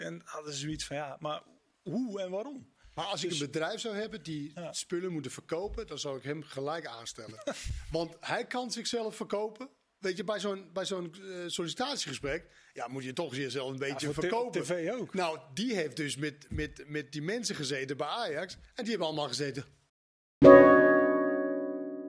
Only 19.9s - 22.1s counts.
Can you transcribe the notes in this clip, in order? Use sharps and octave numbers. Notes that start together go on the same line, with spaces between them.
C#4 D4 F#4 B4 C#5 D#5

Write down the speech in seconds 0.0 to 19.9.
En hadden ze zoiets van ja, maar hoe en waarom? Maar als ik een bedrijf zou hebben die Ja. spullen moeten verkopen, dan zou ik hem gelijk aanstellen. Want hij kan zichzelf verkopen. Weet je, bij zo'n, bij zo'n eh, sollicitatiegesprek ja, moet je toch jezelf een beetje verkopen. tv ook. Nou, die heeft dus met, met, met die mensen gezeten bij Ajax. En die hebben allemaal gezeten.